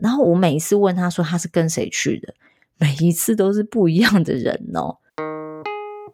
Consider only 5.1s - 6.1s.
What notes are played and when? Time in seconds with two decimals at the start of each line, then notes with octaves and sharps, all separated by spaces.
5.18 D#3
5.66 G#4